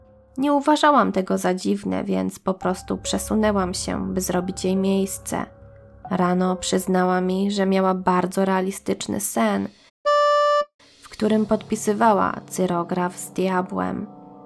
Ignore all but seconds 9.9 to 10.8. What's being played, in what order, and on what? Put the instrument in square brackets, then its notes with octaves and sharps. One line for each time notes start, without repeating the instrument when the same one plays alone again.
[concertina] D5